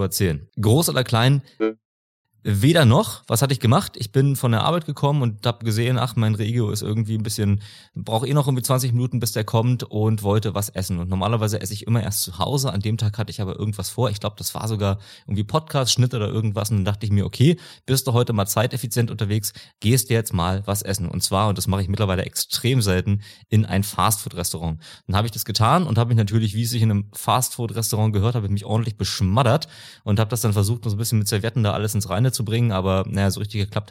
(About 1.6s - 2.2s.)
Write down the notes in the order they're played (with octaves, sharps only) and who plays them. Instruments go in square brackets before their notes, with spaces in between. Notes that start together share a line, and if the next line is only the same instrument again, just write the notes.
[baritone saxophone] A2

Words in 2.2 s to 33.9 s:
Weder noch. Was hatte ich gemacht? Ich bin von der Arbeit gekommen und habe gesehen, ach, mein Regio ist irgendwie ein bisschen, brauche eh noch irgendwie 20 Minuten, bis der kommt und wollte was essen. Und normalerweise esse ich immer erst zu Hause. An dem Tag hatte ich aber irgendwas vor. Ich glaube, das war sogar irgendwie Podcast-Schnitt oder irgendwas. Und dann dachte ich mir, okay, bist du heute mal zeiteffizient unterwegs, gehst dir jetzt mal was essen. Und zwar, und das mache ich mittlerweile extrem selten, in ein Fastfood-Restaurant. Dann habe ich das getan und habe mich natürlich, wie es sich in einem Fastfood-Restaurant gehört, habe ich mich ordentlich beschmattert und habe das dann versucht, so ein bisschen mit Servietten da alles ins Reine zu bringen, aber naja, so richtig geklappt